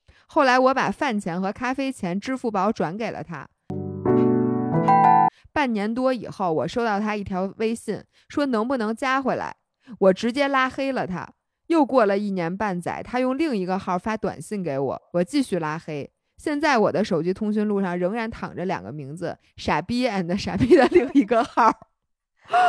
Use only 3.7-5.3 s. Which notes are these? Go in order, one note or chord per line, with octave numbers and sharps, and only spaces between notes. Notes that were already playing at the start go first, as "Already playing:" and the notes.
Already playing: G2 D3 F#3
B2 A3 D4 F#4
E3 A3 E4 B4
G5 B5
F#5 A5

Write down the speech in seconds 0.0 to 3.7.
后来我把饭钱和咖啡钱支付宝转给了他。